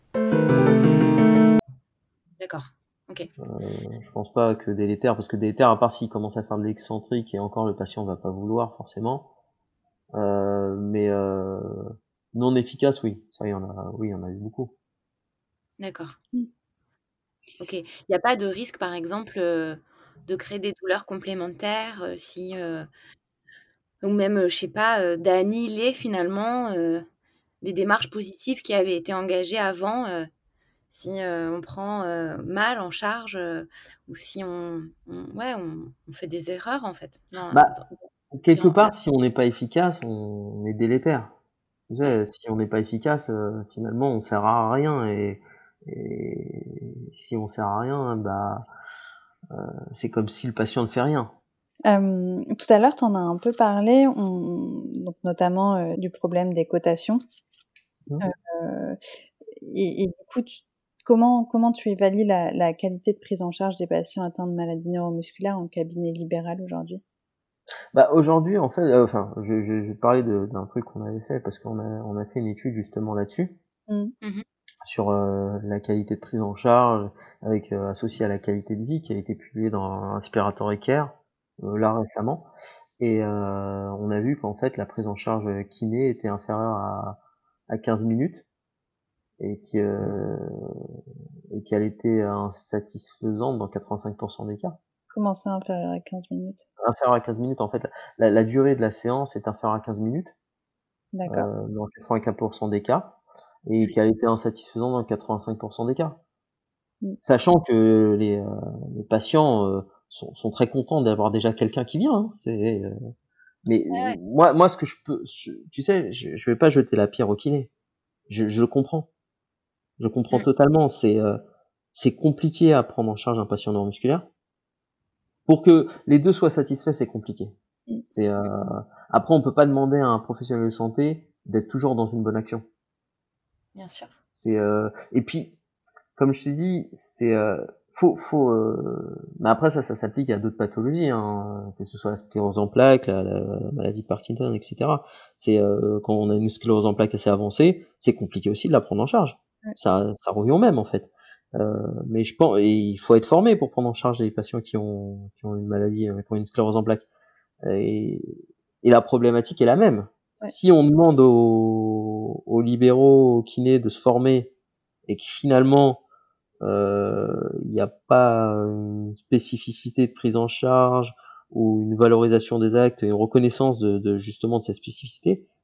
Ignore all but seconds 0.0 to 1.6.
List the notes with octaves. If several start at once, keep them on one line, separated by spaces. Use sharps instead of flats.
A3 C5
D#3 B4
C3 B4
G4
A3 A4
D#3
D#3
A3
A3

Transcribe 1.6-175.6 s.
D'accord. Ok. je pense pas que délétère, parce que délétère, à part s'il commence à faire de l'excentrique et encore le patient va pas vouloir forcément. mais non efficace, oui. Ça, il y en a, oui, il y en a eu beaucoup. D'accord. Mm. Ok. Il n'y a pas de risque, par exemple, de créer des douleurs complémentaires si, ou même, je sais pas, d'annihiler finalement des démarches positives qui avaient été engagées avant si on prend mal en charge ou si on, ouais, on, fait des erreurs en fait. bah, quelque part, si on n'est pas efficace, on est délétère. Si on n'est pas efficace, finalement, on sert à rien et, si on sert à rien, bah, c'est comme si le patient ne fait rien. tout à l'heure, tu en as un peu parlé, donc notamment du problème des cotations. Mmh. et, et, du coup, tu, Comment, comment tu évalues la, la, qualité de prise en charge des patients atteints de maladies neuromusculaires en cabinet libéral aujourd'hui? Bah aujourd'hui en fait, euh, enfin, je, je, je parlais d'un truc qu'on avait fait parce qu'on a on a fait une étude justement là-dessus mmh. Mmh sur euh, la qualité de prise en charge avec euh, associée à la qualité de vie qui a été publiée dans Inspirator Care là récemment et on a vu qu'en fait la prise en charge kiné était inférieure à, à 15 minutes et qui euh, et qu'elle était insatisfaisante dans 85% des cas. Comment ça inférieur à 15 minutes Inférieur à 15 minutes, en fait, la, la, durée de la séance est inférieure à 15 minutes. D'accord. Euh, dans 84% des cas, et qu'elle était insatisfaisante dans 85% des cas. Mm. Sachant que les, euh, les patients euh, sont, sont, très contents d'avoir déjà quelqu'un qui vient. Hein. Euh, mais moi, moi, ce que je peux, tu sais, je, je vais pas jeter la pierre au kiné. Je, je le comprends. Je comprends mm. totalement. C'est euh, c'est compliqué à prendre en charge un patient neuromusculaire. Pour que les deux soient satisfaits, c'est compliqué. Mm. C'est euh, après, on peut pas demander à un professionnel de santé d'être toujours dans une bonne action. Bien sûr. C'est euh... et puis, comme je t'ai dit, c'est euh, faut faut. Mais après, ça, ça s'applique à d'autres pathologies, hein, que ce soit la sclérose en plaques, la, la maladie de Parkinson, etc. C'est quand on a une sclérose en plaques assez avancée, c'est compliqué aussi de la prendre en charge. Ça, ça revient au même en fait. Euh, mais je pense, il faut être formé pour prendre en charge les patients qui ont, qui ont une maladie, euh, qui ont une sclérose en plaques. Et, et la problématique est la même. Si on demande aux, aux, libéraux, aux kinés de se former et que finalement euh, il n'y a pas une spécificité de prise en charge ou une valorisation des actes, une reconnaissance de, de justement de ces spécificités,